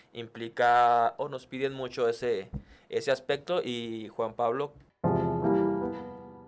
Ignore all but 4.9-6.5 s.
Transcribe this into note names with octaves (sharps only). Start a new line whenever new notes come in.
E2 C3 F3 G#3
E3 G3 A#3
B3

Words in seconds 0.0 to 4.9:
implica o nos piden mucho ese, ese aspecto y Juan Pablo